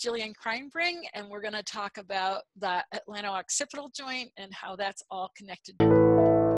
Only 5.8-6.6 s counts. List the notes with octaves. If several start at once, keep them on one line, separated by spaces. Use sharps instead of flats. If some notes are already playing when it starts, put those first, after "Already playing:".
Already playing: A1 A2 E3 A4
B4
E5